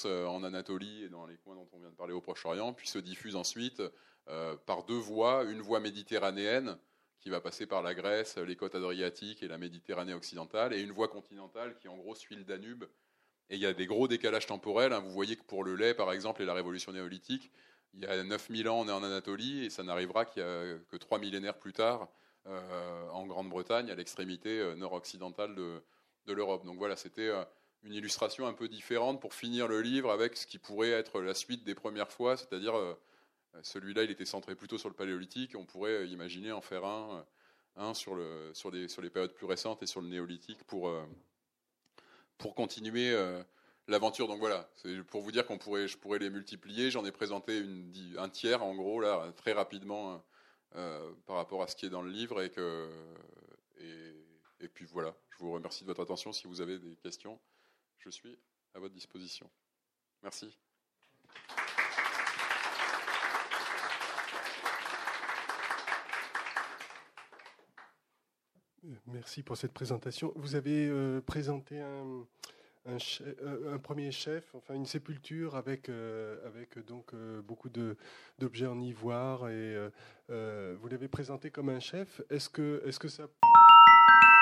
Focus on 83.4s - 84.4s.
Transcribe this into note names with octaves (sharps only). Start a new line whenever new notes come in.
A#5
E6
F7
B6
G6
E7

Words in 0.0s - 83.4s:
euh, en Anatolie et dans les coins dont on vient de parler au Proche-Orient, puis se diffuse ensuite euh, par deux voies, une voie méditerranéenne qui va passer par la Grèce, les côtes adriatiques et la Méditerranée occidentale, et une voie continentale qui en gros suit le Danube. Et il y a des gros décalages temporels. Hein. Vous voyez que pour le lait, par exemple, et la révolution néolithique, il y a 9000 ans, on est en Anatolie, et ça n'arrivera qu'il y a que trois millénaires plus tard, en Grande-Bretagne, à l'extrémité nord-occidentale de, l'Europe. Donc voilà, c'était une illustration un peu différente pour finir le livre avec ce qui pourrait être la suite des premières fois, c'est-à-dire celui-là, il était centré plutôt sur le paléolithique, on pourrait imaginer en faire un, sur, les, sur les périodes plus récentes et sur le néolithique pour, pour continuer l'aventure. Donc voilà, c'est pour vous dire qu'on pourrait, je pourrais les multiplier. J'en ai présenté un tiers en gros là très rapidement euh, par rapport à ce qui est dans le livre et, puis voilà. Je vous remercie de votre attention. Si vous avez des questions, je suis à votre disposition. Merci. Merci pour cette présentation. Vous avez euh, présenté un, euh, un, premier chef, enfin une sépulture avec, euh, avec donc euh, beaucoup d'objets en ivoire et vous l'avez présenté comme un chef. Est-ce que, est -ce que ça